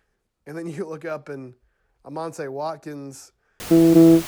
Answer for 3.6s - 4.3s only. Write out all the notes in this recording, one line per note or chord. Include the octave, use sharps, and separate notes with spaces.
E3
E3